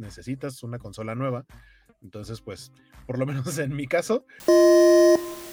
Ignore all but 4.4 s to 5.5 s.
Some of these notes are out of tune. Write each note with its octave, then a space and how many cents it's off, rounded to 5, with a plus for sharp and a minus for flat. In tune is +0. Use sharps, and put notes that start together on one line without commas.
F4 -15 D#5 +0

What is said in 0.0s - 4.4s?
necesitas una consola nueva. Entonces, pues, por lo menos en mi caso,